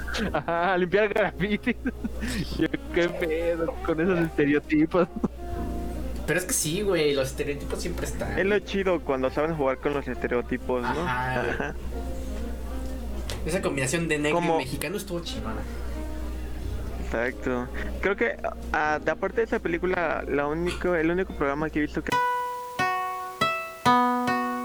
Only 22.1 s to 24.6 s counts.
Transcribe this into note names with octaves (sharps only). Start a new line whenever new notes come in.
B4
F#4
E5
B3
F#4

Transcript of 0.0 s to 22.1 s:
Ajá, a limpiar grafitis. Yo, qué pedo con esos estereotipos. Pero es que sí, güey. Los estereotipos siempre están. Es lo chido cuando saben jugar con los estereotipos, ¿no? Ajá. Esa combinación de negro Como- y mexicano estuvo chingona. Exacto. Creo que ah, de aparte de esa película, la único, el único programa que he visto que